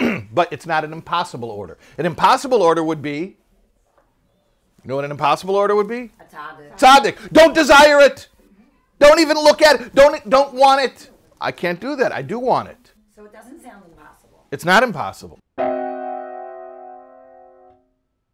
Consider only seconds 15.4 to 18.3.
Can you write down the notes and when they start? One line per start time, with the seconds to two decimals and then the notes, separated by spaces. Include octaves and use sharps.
15.58 C4 F#4 D#5 E5 F#5 G5